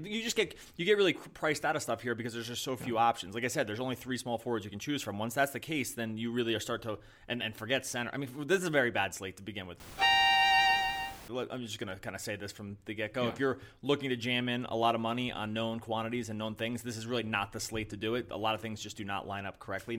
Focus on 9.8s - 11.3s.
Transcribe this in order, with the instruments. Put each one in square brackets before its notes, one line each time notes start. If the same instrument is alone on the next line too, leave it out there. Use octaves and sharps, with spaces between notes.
[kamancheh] G5 A#5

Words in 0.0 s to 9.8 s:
You just get you get really priced out of stuff here because there's just so few options. Like I said, there's only three small forwards you can choose from. Once that's the case, then you really start to and, and forget center. I mean, this is a very bad slate to begin with.